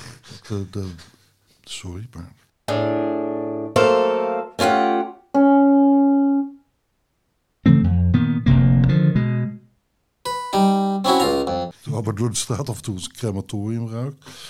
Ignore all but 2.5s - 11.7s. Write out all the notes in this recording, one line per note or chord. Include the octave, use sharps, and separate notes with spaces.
A2 D4 G#4
F#3 A3 A#3 A4 C5 F5
A3 C#4 F4 G4 F#5
C#4
C#3 E3 A3 C4
F2
A#2 D#3 B3
F1 D2 C3 A#3
D3 D#3 F3
B2 G#3
B4
G3 D#4
C4 C#4 E4 F#4
C#2 F4 A#5
F2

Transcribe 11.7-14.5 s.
door de straat af en toe een crematorium ruikt.